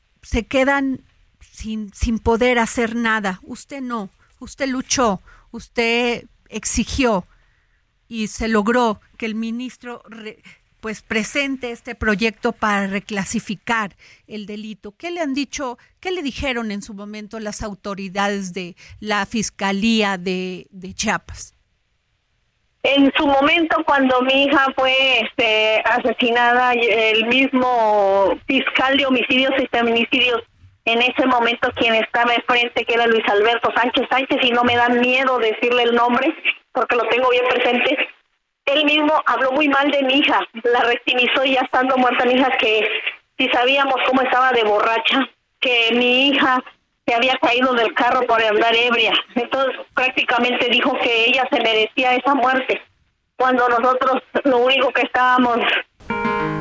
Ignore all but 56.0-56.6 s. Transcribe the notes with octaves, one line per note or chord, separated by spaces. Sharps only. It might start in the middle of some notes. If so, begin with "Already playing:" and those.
G#3 A#4
G#3
D#3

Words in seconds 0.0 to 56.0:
se quedan sin, sin poder hacer nada. Usted no, usted luchó, usted exigió y se logró que el ministro pues presente este proyecto para reclasificar el delito. ¿Qué le han dicho, qué le dijeron en su momento las autoridades de la Fiscalía de, Chiapas? En su momento, cuando mi hija fue este, asesinada, el mismo fiscal de homicidios y feminicidios, en ese momento quien estaba enfrente, que era Luis Alberto Sánchez Sánchez, y no me da miedo decirle el nombre, porque lo tengo bien presente, él mismo habló muy mal de mi hija, la rectimizó ya estando muerta mi hija que si sabíamos cómo estaba de borracha, que mi hija se había caído del carro por andar ebria. Entonces prácticamente dijo que ella se merecía esa muerte, cuando nosotros lo único que estábamos